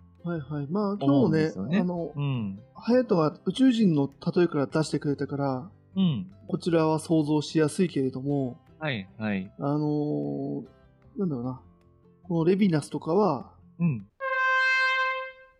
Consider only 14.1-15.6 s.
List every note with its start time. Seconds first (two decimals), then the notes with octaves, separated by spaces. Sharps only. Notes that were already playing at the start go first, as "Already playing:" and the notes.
14.23 C5